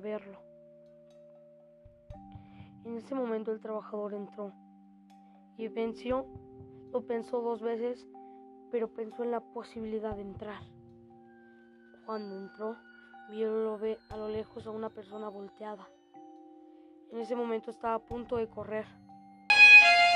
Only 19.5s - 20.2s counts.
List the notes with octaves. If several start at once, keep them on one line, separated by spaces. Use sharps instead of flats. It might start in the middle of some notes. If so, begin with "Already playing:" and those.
Already playing: G#5
F5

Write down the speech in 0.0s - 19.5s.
verlo. En ese momento el trabajador entró y venció. Lo pensó dos veces pero pensó en la posibilidad de entrar. Cuando entró, vio a lo lejos a una persona volteada. En ese momento estaba a punto de correr,